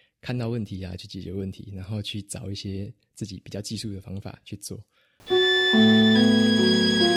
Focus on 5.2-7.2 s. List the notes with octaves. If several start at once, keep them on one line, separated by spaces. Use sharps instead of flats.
F#4 A6
A2
B3 G#6
F#3
F4